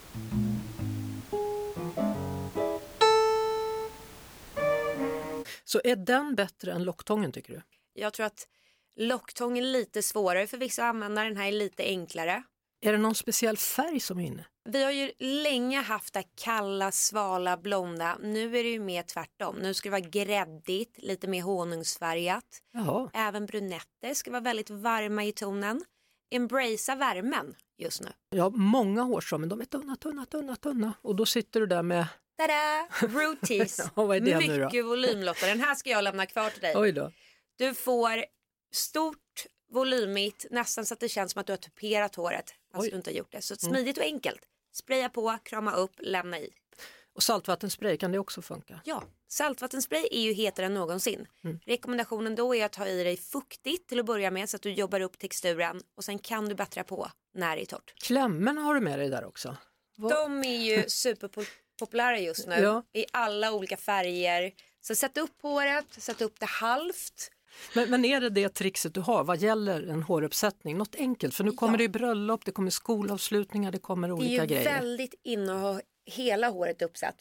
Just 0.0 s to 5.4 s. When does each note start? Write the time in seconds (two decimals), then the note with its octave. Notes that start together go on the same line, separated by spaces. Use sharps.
0.14 A2
0.31 C#2 A#2
0.55 A1 D#4
0.79 G#2 C4
1.32 G#4
1.76 E3 F3 F4
1.97 G#3 C4 D4 C#5 E5
2.14 F#2 C#3
2.55 E4 G#4 C#5 D5 E5
3.01 A4
4.57 D#3 D5
4.97 D#3 C#4